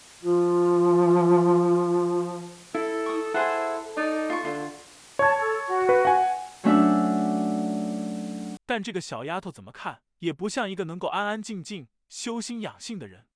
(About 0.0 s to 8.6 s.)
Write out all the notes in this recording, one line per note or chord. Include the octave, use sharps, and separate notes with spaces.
F3 F4
E4 A4
C#6 D#6
E4 G#4 A4 C5 F#5
D#4 D5
F4 C#6
D3 F4
C#5 A5 G#6
A4
F#4
B4
F#5 G#5
F#3 A3 C#4 D4 E5